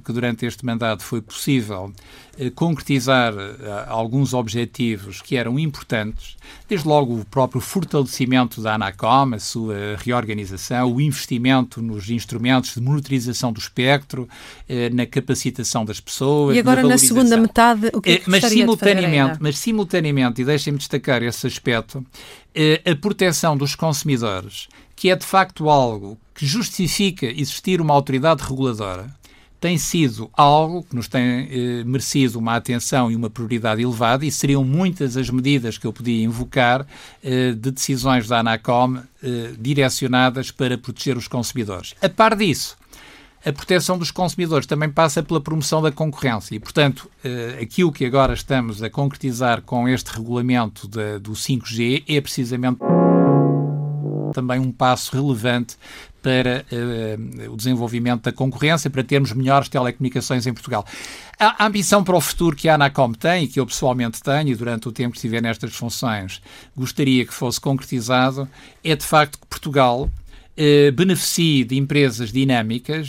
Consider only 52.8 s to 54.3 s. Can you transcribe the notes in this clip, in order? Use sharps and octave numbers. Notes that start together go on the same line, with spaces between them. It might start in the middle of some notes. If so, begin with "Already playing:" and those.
Already playing: C#2 B2 G#3 C#4 F4
F3
D3
G#1